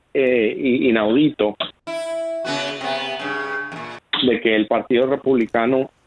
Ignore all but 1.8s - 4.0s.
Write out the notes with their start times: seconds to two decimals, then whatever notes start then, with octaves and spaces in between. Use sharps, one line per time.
1.87 E4
2.45 C#3 B3 F#4
2.81 C3 B3
3.19 G2 C#3
3.72 F2 A#2